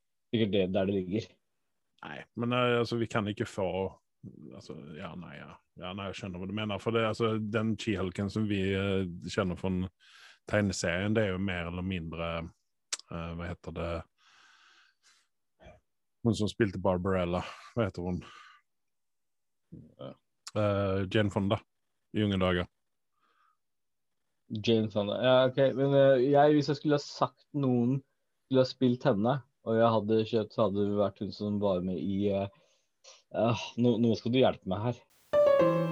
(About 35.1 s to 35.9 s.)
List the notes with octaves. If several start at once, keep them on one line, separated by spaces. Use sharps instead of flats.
D5
C#5
E3 C5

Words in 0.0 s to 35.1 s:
sikkert det der det ligger. Nei, men eh, altså, vi kan ikke få altså, ja, nei, ja. ja, nei, jeg skjønner hva du mener. For det, altså, den She-Hulken som vi uh, kjenner fra tegneserien, det er jo mer eller mindre eh, Hva heter det Hun som spilte Barbarella, hva heter hun? Uh, Jane Fonda i unge dager. Jane Fonda. Ja, OK. Men eh, jeg, hvis jeg skulle ha sagt noen skulle ha spilt henne, og jeg hadde kjøpt, så hadde det vært hun som var med i uh, nå, nå skal du hjelpe meg her.